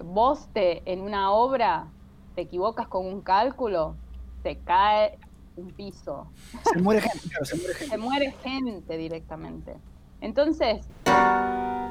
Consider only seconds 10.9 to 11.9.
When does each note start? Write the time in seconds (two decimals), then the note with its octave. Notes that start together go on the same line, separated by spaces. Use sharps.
11.06 G3 B3 F#4 A#4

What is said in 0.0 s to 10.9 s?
vos te, en una obra te equivocas con un cálculo, se cae un piso. Se muere gente, se muere gente. Se muere gente directamente. Entonces,